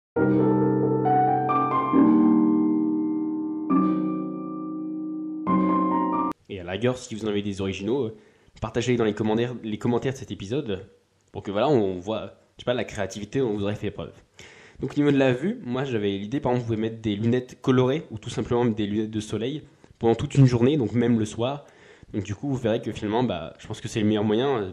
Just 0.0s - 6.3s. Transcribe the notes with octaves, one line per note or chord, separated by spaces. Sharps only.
C3 G3 C4 D#4 A#4
A4
A#4
A4
F#5
G5
D6
C6
D#3 G3 A#3 D4
D#3 F#3 C4 D#4 D6
F#3 C4 D#4 C6
C6
A#5
D6